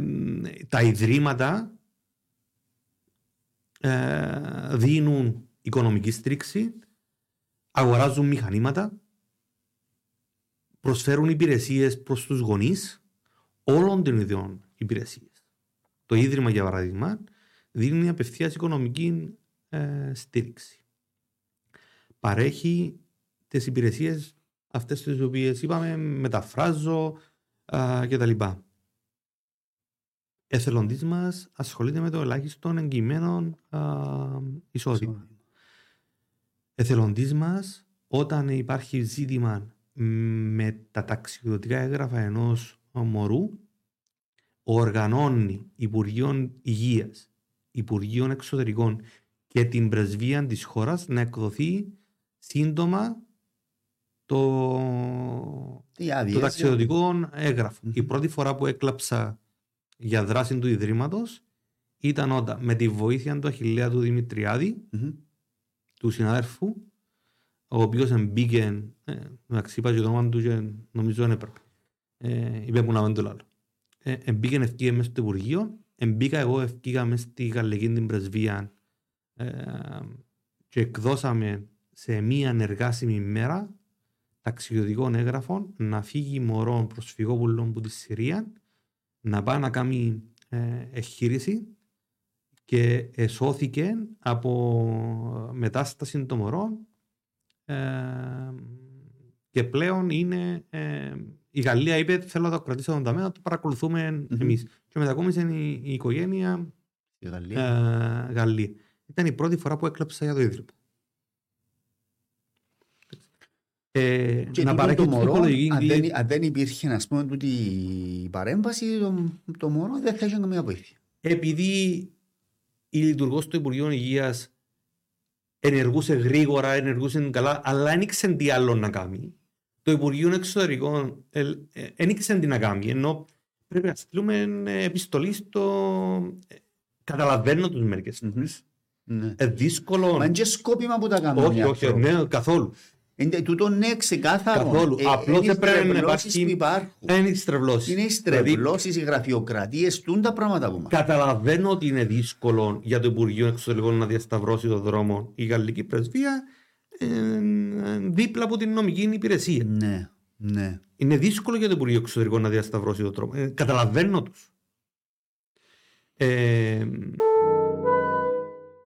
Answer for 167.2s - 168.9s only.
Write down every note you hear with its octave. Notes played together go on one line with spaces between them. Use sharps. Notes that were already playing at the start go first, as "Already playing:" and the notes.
Already playing: A4
F#2 D#3 G#3
B4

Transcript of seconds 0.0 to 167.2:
τα ιδρύματα δίνουν οικονομική στήριξη, αγοράζουν μηχανήματα, προσφέρουν υπηρεσίες προς τους γονείς όλων των ιδιών υπηρεσίες. Το Ίδρυμα, για παράδειγμα, δίνει απευθείας οικονομική ε, στήριξη. Παρέχει τις υπηρεσίες αυτές τις οποίες είπαμε μεταφράζω ε, κτλ. Εθελοντής μας ασχολείται με το ελάχιστο εγγυημένο ε, εισόδημα. Εθελοντής μας όταν υπάρχει ζήτημα με τα ταξιδιωτικά έγγραφα ενός μωρού οργανώνει Υπουργείων Υγείας, Υπουργείων Εξωτερικών και την πρεσβεία της χώρας να εκδοθεί σύντομα το, το ταξιδιωτικό έγγραφο. Η πρώτη φορά που έκλαψα για δράση του Ιδρύματος ήταν όταν με τη βοήθεια του Αχιλέα του δημητριαδη του συναδέρφου, ο οποίος μπήκε, ε, μεταξύ είπα και το όνομα του και νομίζω δεν έπρεπε. Ε, είπε μου να μην το λάλλω. Ε, μπήκε ευκήγε μέσα στο Υπουργείο, μπήκα εγώ ευκήγα μέσα στη Γαλλική την πρεσβεία ε, και εκδώσαμε σε μία εργάσιμη μέρα ταξιδιωτικών έγγραφων να φύγει μωρό προσφυγόπουλο από της Συρίας να πάει να κάνει ε, εγχείρηση και εσώθηκε από μετάσταση των μωρών ε, και πλέον είναι ε, η Γαλλία είπε θέλω να το κρατήσω τον ταμείο, να το παρακολουθούμε mm-hmm. εμείς. Και μετακόμισε η, η οικογένεια η Γαλλία. Ε, Γαλλία. Ήταν η πρώτη φορά που έκλαψα για το Ίδρυμα. Ε, και να παρέχει το μωρό, αν, δεν, αν δεν υπήρχε ας πούμε, τούτη η παρέμβαση, το, το μωρό δεν θα είχε καμία βοήθεια. Επειδή η λειτουργός του Υπουργείου Υγείας ενεργούσε γρήγορα, ενεργούσε καλά, αλλά δεν ήξερε τι άλλο να κάνει. Το Υπουργείο Εξωτερικών δεν ήξερε τι να κάνει, ενώ πρέπει να στείλουμε επιστολή στο... Καταλαβαίνω τους μερικές φορές. Ναι. Ε, δύσκολο. Μα είναι και σκόπιμα που τα κάνουν. Όχι, όχι, ναι, καθόλου. Είναι τούτο ναι ξεκάθαρο. Καθόλου. Ε, Απλώς πρέπει να υπάρχει... Είναι οι στρεβλώσεις. Είναι οι στρεβλώσεις, οι γραφειοκρατίες, τούν τα πράγματα που μας. Καταλαβαίνω ότι είναι δύσκολο για το Υπουργείο Εξωτερικών να διασταυρώσει το δρόμο η γαλλική πρεσβεία ε, δίπλα από την νομική υπηρεσία. Ναι, ναι. Είναι δύσκολο για το Υπουργείο Εξωτερικών να διασταυρώσει το δρόμο. Ε, καταλαβαίνω τους. Ε,